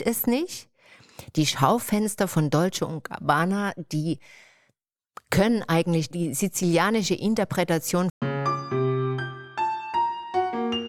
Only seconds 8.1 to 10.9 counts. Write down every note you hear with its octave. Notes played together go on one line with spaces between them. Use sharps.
C#3
D6
C3
G6
A5
A#5
F#4
A#3
F7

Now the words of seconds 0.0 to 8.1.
es nicht. Die Schaufenster von Dolce und Gabbana, die können eigentlich die sizilianische Interpretation